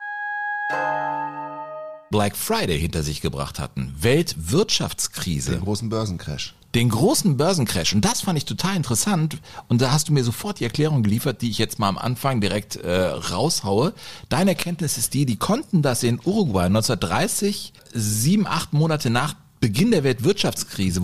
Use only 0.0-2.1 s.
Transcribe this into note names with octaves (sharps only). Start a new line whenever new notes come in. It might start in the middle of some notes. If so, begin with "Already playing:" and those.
G#5
D3 C5 D#5 A5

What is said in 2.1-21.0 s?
Black Friday hinter sich gebracht hatten. Weltwirtschaftskrise Den großen Börsencrash. Den großen Börsencrash. Und das fand ich total interessant. Und da hast du mir sofort die Erklärung geliefert, die ich jetzt mal am Anfang direkt äh, raushaue. Deine Erkenntnis ist die, die konnten das in Uruguay 1930, sieben, acht Monate nach Beginn der Weltwirtschaftskrise,